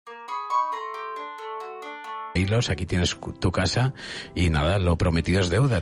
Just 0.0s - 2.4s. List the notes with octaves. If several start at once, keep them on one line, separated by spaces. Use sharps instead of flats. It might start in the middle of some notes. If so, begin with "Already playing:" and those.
A#3
G#4 B5 C#6
D#4 B5 C#6
A3 A#5 C6
G4
D4
A3
F#4
D4
A3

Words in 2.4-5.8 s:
Hilos. Aquí tienes tu casa y nada, lo prometido es deuda.